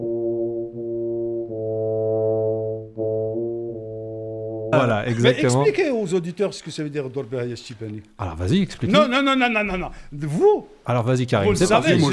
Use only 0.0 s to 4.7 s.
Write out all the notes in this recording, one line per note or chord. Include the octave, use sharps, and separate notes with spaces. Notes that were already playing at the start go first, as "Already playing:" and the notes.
Already playing: A#2
A#2
A2
A2
A#2
A2